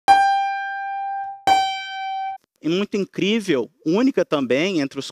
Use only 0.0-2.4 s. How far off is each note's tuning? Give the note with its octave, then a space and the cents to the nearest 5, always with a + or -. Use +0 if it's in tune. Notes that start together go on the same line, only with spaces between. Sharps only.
G5 +10
G5 -30